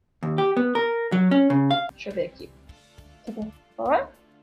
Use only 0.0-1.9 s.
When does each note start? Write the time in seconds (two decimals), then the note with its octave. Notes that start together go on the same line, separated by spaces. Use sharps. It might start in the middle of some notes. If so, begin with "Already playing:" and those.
0.23 D#2
0.38 G4
0.57 B3
0.75 A#4
1.12 F#3
1.31 C#4
1.50 C#3
1.71 F5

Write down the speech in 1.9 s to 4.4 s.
Deixa eu ver aqui. Qual? Qual?